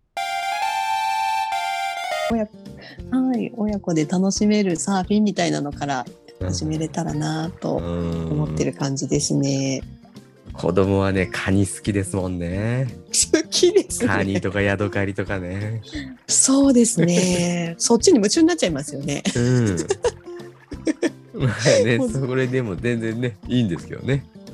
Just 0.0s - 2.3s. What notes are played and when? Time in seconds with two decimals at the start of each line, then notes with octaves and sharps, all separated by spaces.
0.17 F5 G5
0.42 G5
0.52 G#5
0.62 G5 A5
1.51 F5 G5
1.97 F5
2.04 F#5
2.11 D#5 F5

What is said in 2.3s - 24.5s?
親はい、親子で楽しめるサーフィンみたいなのから始めれたらなと思ってる感じですね。子供はね、カニ好きですもんね。好きですカニね。とかヤドカリとかね。そうですね。そっちに夢中になっちゃいますよね。うん。まあね、それでも全然ね、いいんですけどね。